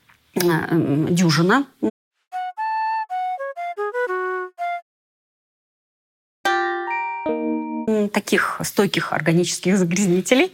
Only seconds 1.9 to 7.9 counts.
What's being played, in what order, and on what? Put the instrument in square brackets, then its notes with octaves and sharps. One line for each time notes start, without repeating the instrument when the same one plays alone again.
[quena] F#5
A5
F#5
C#5
F5
G#4
B4
F#4
F5
[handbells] F4 F6 A6 [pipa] G4 [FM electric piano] A#6
[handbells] A#5 D7
[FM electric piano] A#3 D#4